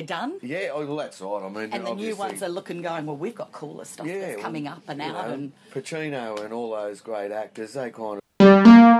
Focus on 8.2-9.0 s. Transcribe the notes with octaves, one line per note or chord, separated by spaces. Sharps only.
G3
A#3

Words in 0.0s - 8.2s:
done. yeah, oh, well, that's right. I mean, And the new ones are looking, going, well, we've got cooler stuff yeah, that's well, coming up and out, know, and Pacino and all those great actors, they kind